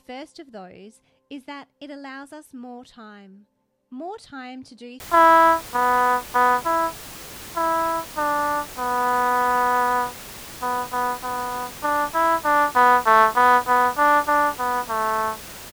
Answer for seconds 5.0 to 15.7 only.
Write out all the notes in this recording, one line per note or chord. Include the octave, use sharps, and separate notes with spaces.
E4
B3
B3
E4
E4
D4
B3
B3
B3
B3
D4
E4
D4
B3
A3
B3
B3
D4
D4
B3
A3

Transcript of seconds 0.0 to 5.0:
first of those is that it allows us more time, more time to do